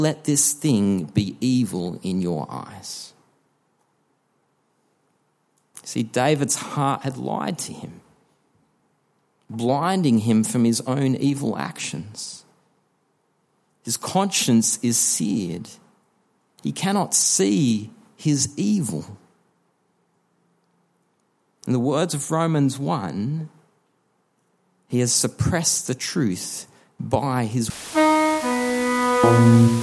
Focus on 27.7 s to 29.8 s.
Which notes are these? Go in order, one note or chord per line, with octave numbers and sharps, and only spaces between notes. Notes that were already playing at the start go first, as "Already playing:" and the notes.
D#4
B3
A#2